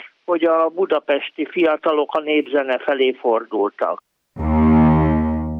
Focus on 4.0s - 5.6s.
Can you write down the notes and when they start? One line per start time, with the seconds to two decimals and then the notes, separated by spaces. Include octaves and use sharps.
4.39 D#2